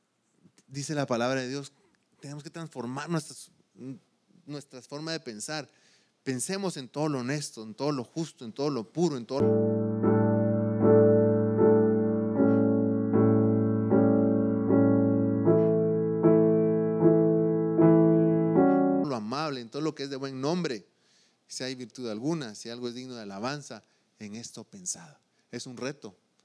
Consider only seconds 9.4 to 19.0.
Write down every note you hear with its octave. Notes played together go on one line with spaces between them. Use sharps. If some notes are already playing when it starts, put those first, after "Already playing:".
Already playing: A2 G3 D4 A4
A2 G3 D4 A4
A2 G3 D4 A4
A2 G3 D4 A4
A2 G3 C#4
A2 G3 C#4
A2 G3 C#4
A2 G3 C#4
E3 A3 E4
E3 A3 E4
E3 A3 E4
E3 A3 E4
G3 C#4 F#4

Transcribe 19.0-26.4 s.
lo amable, en todo lo que es de buen nombre si hay virtud alguna, si algo es digno de alabanza, en esto pensado. Es un reto,